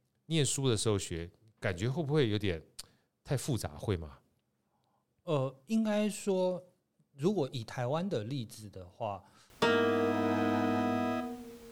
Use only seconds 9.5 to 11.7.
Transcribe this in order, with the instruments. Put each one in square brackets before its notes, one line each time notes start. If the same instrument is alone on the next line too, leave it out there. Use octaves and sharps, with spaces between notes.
[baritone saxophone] G#2 [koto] A#3 [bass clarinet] B3 [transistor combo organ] E4 D#5